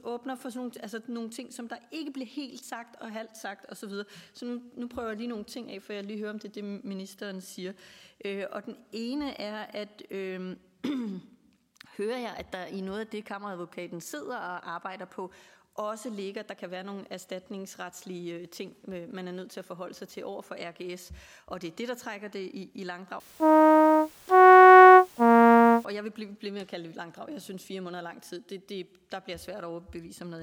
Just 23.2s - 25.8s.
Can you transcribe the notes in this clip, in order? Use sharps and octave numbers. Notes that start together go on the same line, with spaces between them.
D#4
F#4
A#3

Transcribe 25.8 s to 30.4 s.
Og jeg vil blive, blive med at kalde det langdrag. Jeg synes fire måneder lang tid, det, det, der bliver svært at overbevise om noget